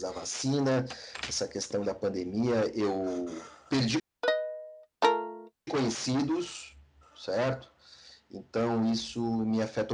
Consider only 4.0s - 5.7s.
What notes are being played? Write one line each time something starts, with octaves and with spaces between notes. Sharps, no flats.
B4 D#5
A3 F4 A#4